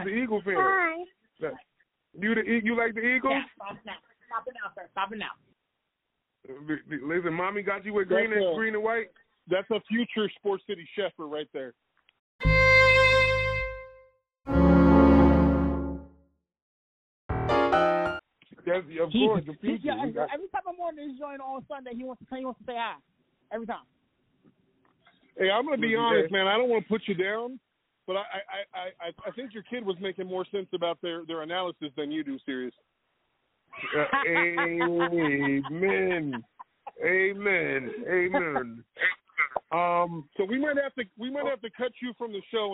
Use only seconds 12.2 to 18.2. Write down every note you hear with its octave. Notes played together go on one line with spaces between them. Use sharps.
G#1 C5
D2 C#3 F3 A3 C#4
D#1
C#4 F4 G#4 A#4 D5
F3 D#4 D#5 G5 E6 F#6
F6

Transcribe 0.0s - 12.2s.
the Eagle fan. Hi. You the you like the Eagles? Yeah, stop now. Stop it now, sir. Stop it now. Listen, mommy got you with green That's and a- green and white. That's a future Sports City Sheffer right there.